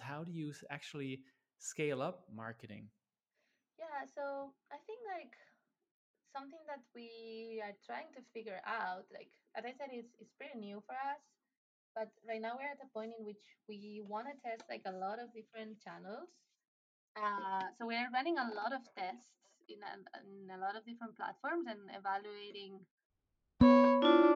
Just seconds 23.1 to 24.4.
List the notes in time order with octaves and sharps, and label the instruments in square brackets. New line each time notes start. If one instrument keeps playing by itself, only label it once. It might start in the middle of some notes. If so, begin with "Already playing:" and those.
[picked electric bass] B3 [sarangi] C#5 [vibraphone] B5
[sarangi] D4 [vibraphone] E4 F4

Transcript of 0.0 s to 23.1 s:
How do you actually scale up marketing? Yeah, so I think like something that we are trying to figure out, like as I said, it's it's pretty new for us. But right now we're at a point in which we want to test like a lot of different channels. Uh, so we're running a lot of tests in a, in a lot of different platforms and evaluating